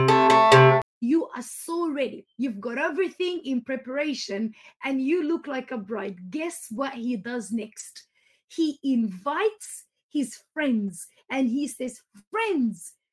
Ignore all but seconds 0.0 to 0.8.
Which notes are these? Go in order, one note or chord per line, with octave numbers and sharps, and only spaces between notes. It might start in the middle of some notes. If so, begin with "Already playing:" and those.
Already playing: C3
A3
A3
C3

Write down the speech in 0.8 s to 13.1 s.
You are so ready. You've got everything in preparation and you look like a bride. Guess what he does next? He invites his friends and he says, Friends,